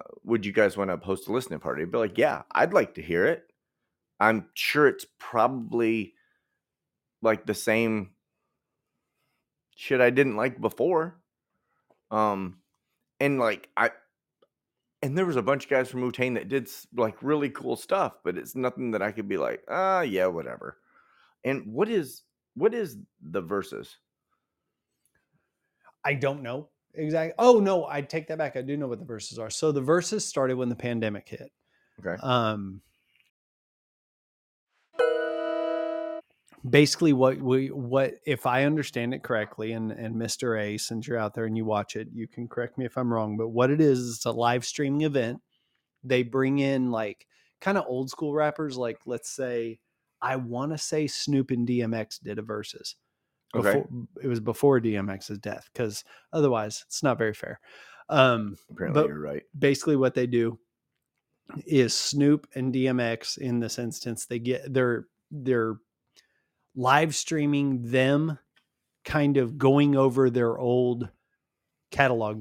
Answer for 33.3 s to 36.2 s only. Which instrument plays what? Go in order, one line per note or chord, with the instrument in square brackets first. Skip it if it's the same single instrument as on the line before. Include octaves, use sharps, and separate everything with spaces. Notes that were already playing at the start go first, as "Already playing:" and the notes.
[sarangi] E4 [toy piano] A#4 F#5 [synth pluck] B4 F#6 [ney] D#5